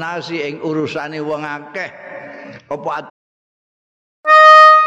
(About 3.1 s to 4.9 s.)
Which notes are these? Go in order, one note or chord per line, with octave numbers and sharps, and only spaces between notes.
D#5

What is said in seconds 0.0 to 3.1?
nasi ing urusane wong akeh. Apa